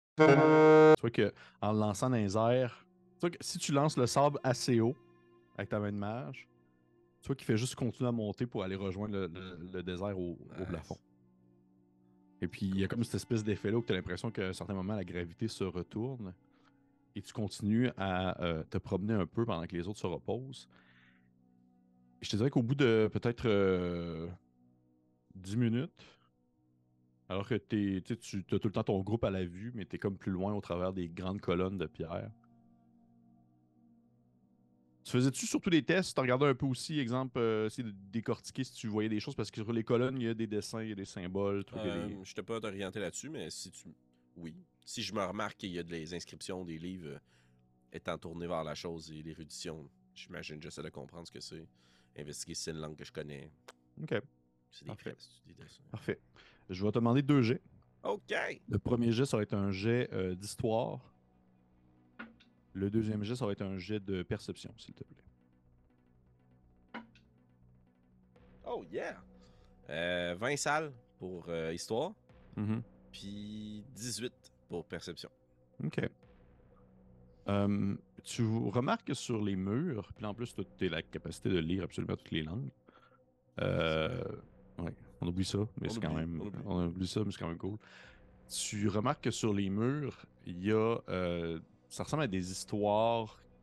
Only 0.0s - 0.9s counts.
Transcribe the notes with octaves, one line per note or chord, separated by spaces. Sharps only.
D#3
C#3
D#3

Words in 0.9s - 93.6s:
Tu vois que en lançant dans les tu vois que si tu lances le sable assez haut avec ta main de mage, tu vois qu'il fait juste continuer à monter pour aller rejoindre le, le- le désert au, plafond. Et puis il y a comme cette espèce d'effet-là où tu as l'impression qu'à un certain moment, la gravité se retourne et tu continues à euh, te promener un peu pendant que les autres se reposent. Je te dirais qu'au bout de peut-être euh, 10 minutes, alors que sais, tu as tout le temps ton groupe à la vue, mais tu es comme plus loin au travers des grandes colonnes de pierre. Tu faisais-tu surtout des tests? Tu regardais un peu aussi, exemple, euh, essayer de décortiquer si tu voyais des choses, parce que sur les colonnes, il y a des dessins, il y a des symboles. tout, a des- Euh, je t'ai pas orienté là-dessus, mais si tu. Oui. Si je me remarque qu'il y a des inscriptions, des livres euh, étant tournés vers la chose et l'érudition, j'imagine que j'essaie de comprendre ce que c'est. Investiguer si c'est une langue que je connais. Ok, C'est des Parfait. des dessins. parfait. Je vais te demander deux jets. OK! Le premier jet, ça va être un jet euh, d'histoire. Le deuxième jet, ça va être un jet de perception, s'il te plaît. Oh yeah! Euh, 20 salles pour euh, histoire, Mhm. puis 18 pour perception. OK. Euh, tu remarques que sur les murs, puis en plus, tu as la capacité de lire absolument toutes les langues. Euh, ouais, on oublie ça, mais c'est quand même. on oublie. On oublie ça, mais c'est quand même cool. Tu remarques que sur les murs, il y a. ça ressemble à des histoires